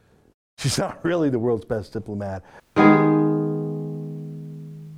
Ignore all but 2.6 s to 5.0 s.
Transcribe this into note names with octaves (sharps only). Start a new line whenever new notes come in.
D#3 G#3 B3 G#4